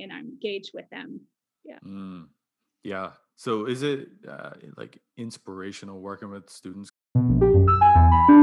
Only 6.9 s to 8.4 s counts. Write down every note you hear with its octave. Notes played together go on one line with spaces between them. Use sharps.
B2
A#1
G4
F#2
E6
G#5
E2
B5
D4